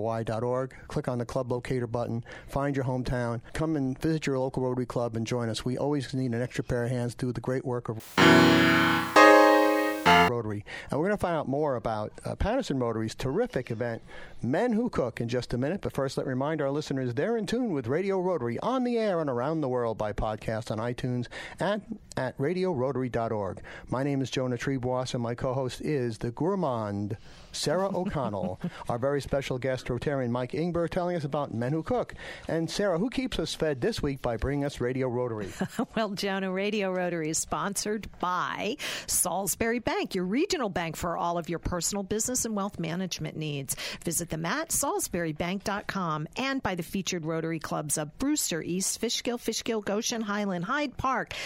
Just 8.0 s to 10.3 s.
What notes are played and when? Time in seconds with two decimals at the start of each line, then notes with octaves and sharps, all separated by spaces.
8.18 F#2 B2 E3
9.16 D#4 G#4 C5 C#5 D#5
10.06 F2 A4 F5